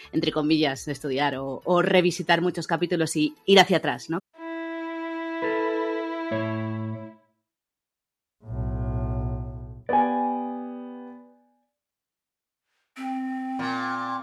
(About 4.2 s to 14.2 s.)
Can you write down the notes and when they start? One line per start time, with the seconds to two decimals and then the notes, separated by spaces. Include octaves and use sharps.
4.38 E4
5.42 A4 B4
6.31 A2 C#5
8.45 B1 A2
9.89 B3 G4 D5 G#5
12.97 C4
13.59 A#2